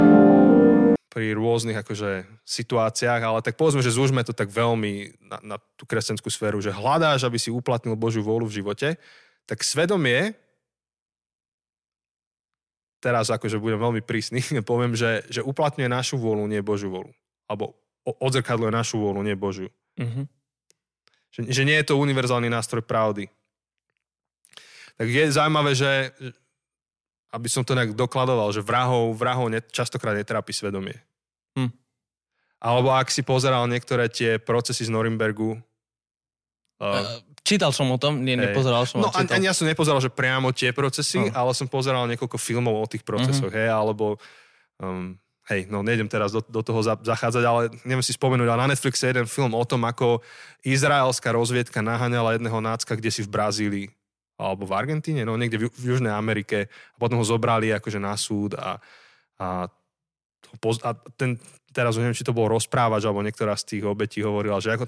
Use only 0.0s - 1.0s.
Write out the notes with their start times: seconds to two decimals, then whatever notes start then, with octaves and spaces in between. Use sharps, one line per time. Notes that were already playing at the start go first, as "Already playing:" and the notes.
Already playing: D3 F3 G3 A3 D4 F4
0.13 G3
0.30 C4
0.37 B3
0.49 A#3
0.61 B3
0.73 A#3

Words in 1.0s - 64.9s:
pri rôznych akože situáciách, ale tak povedzme, že zúžme to tak veľmi na, na tú kresťanskú sféru, že hľadáš, aby si uplatnil Božiu vôľu v živote, tak svedomie, teraz akože budem veľmi prísny, poviem, že, že uplatňuje našu vôľu, nie Božiu vôľu. Alebo odzrkadluje našu vôľu, nie Božiu. Mhm. Že, že nie je to univerzálny nástroj pravdy. Tak je zaujímavé, že aby som to nejak dokladoval, že vrahov, vrahov net, častokrát netrápi svedomie. Hm. Alebo ak si pozeral niektoré tie procesy z Norimbergu, uh, Čítal som o tom, nie, Hej. nepozeral som, No čítal. ani ja som nepozeral, že priamo tie procesy, No. ale som pozeral niekoľko filmov o tých procesoch, hej, alebo um, hej, no nejdem teraz do, do toho za, zachádzať, ale neviem si spomenúť, ale na Netflixe je jeden film o tom, ako izraelská rozviedka naháňala jedného nácka, kde si v Brazílii, alebo v Argentíne, no niekde v, v Južnej Amerike a potom ho zobrali akože na súd a, a, a ten, teraz už neviem, či to bol rozprávač, alebo niektorá z tých obetí hovorila, že ako